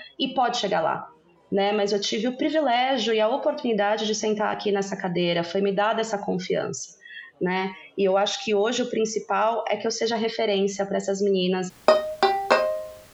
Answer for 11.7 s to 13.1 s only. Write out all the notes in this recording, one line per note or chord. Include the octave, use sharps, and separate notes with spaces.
D#5
G4
C5 D#5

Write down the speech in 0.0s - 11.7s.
e pode chegar lá. Né? Mas eu tive o privilégio e a oportunidade de sentar aqui nessa cadeira, foi me dada essa confiança. Né? E eu acho que hoje o principal é que eu seja referência para essas meninas,